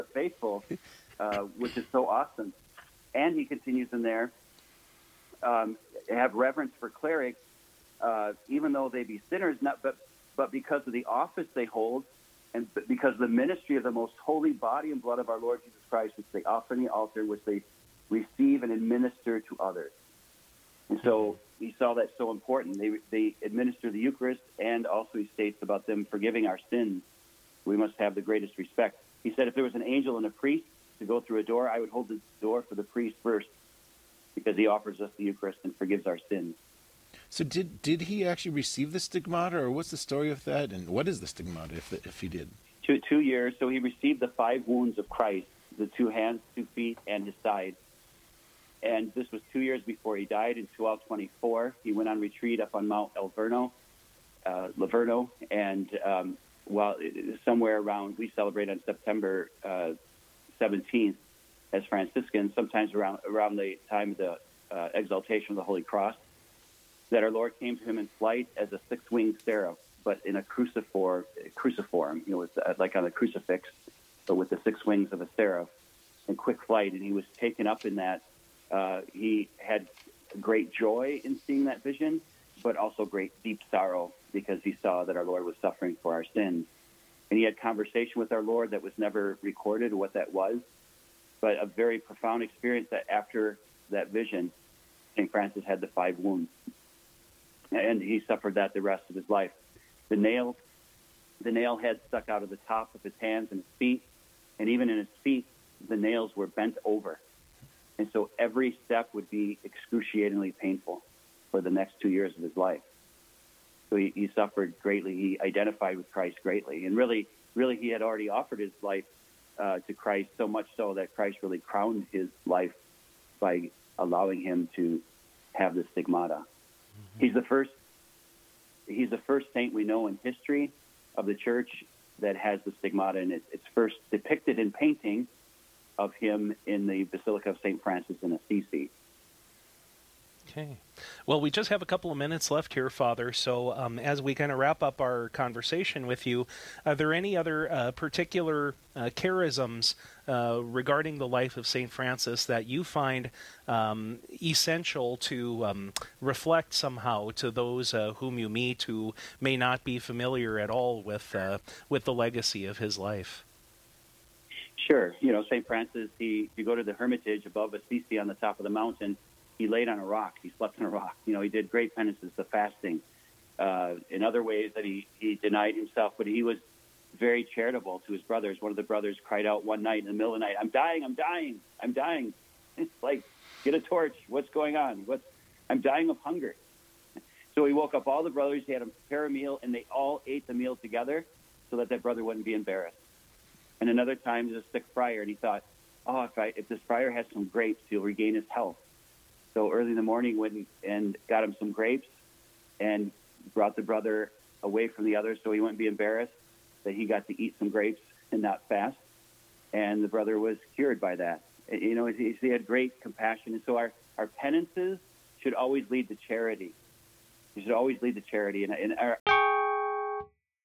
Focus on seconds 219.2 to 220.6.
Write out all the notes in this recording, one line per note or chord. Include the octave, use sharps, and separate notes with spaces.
G#4 G5 C#6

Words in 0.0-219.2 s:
faithful, uh, which is so awesome. And he continues in there, um, have reverence for clerics, uh, even though they be sinners, not but but because of the office they hold, and because of the ministry of the most holy body and blood of our Lord Jesus Christ, which they offer in the altar, which they receive and administer to others. And so he saw that so important. They they administer the Eucharist, and also he states about them forgiving our sins. We must have the greatest respect. He said, if there was an angel and a priest to go through a door, I would hold the door for the priest first, because he offers us the Eucharist and forgives our sins. So did did he actually receive the stigmata, or what's the story of that, and what is the stigmata if if he did? Two two years. So he received the five wounds of Christ: the two hands, two feet, and his side. And this was two years before he died in 1224. He went on retreat up on Mount Alverno, uh, Laverno, and um, while somewhere around, we celebrate on September uh, 17th as Franciscans, sometimes around around the time of the uh, exaltation of the Holy Cross, that our Lord came to him in flight as a six-winged seraph, but in a cruciform, cruciform, you know, with, uh, like on a crucifix, but with the six wings of a seraph, in quick flight, and he was taken up in that uh, he had great joy in seeing that vision, but also great deep sorrow because he saw that our Lord was suffering for our sins. And he had conversation with our Lord that was never recorded what that was, but a very profound experience that after that vision, St. Francis had the five wounds. And he suffered that the rest of his life. The nail, the nail head stuck out of the top of his hands and his feet, and even in his feet, the nails were bent over and so every step would be excruciatingly painful for the next two years of his life. So he, he suffered greatly. He identified with Christ greatly. And really, really, he had already offered his life uh, to Christ so much so that Christ really crowned his life by allowing him to have the stigmata. Mm-hmm. He's the first. He's the first saint we know in history of the church that has the stigmata, and it, it's first depicted in painting of him in the Basilica of St. Francis in Assisi. Okay. Well, we just have a couple of minutes left here, Father. So, um, as we kind of wrap up our conversation with you, are there any other uh, particular uh, charisms uh, regarding the life of St. Francis that you find um, essential to um, reflect somehow to those uh, whom you meet who may not be familiar at all with, uh, with the legacy of his life? Sure. You know, St. Francis, he, you go to the Hermitage above Assisi on the top of the mountain, he laid on a rock. He slept on a rock. You know, he did great penances, the fasting. Uh, in other ways that he, he denied himself, but he was very charitable to his brothers. One of the brothers cried out one night in the middle of the night, I'm dying, I'm dying, I'm dying. It's like, get a torch. What's going on? What's, I'm dying of hunger. So he woke up all the brothers. He had them prepare a meal, and they all ate the meal together so that that brother wouldn't be embarrassed. And another time, there's a sick friar, and he thought, oh, if, I, if this friar has some grapes, he'll regain his health. So early in the morning, went and got him some grapes, and brought the brother away from the others, so he wouldn't be embarrassed that he got to eat some grapes and not fast. And the brother was cured by that. Uh, you know, he, had great compassion, and so our our penances should always lead to charity. It should always lead to charity, and, and our,